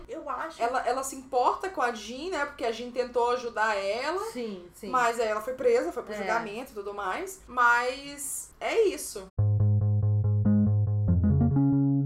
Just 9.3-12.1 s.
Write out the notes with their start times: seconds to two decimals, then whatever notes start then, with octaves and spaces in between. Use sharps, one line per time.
9.39 G#2
9.60 G#2
9.81 G#2
10.03 G#2
10.24 G#2
10.45 G#2 G#3
10.66 G#2
10.87 G#2
11.08 F2 F3
11.23 G#3
11.30 C#3
11.41 A#3
11.51 C#3
11.56 C#4
11.72 C#3